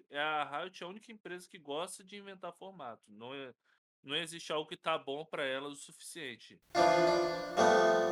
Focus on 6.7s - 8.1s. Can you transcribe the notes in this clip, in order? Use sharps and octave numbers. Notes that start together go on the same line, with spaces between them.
E3 F3 D4 F4
D4
F3 G3 A3 B3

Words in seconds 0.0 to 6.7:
É a Riot é a única empresa que gosta de inventar formato. Não, é, não existe algo que tá bom para elas o suficiente.